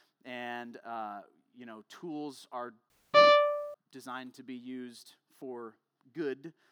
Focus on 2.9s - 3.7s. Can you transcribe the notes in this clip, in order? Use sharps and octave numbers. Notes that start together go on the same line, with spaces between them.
D5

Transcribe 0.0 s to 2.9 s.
and uh, you know tools are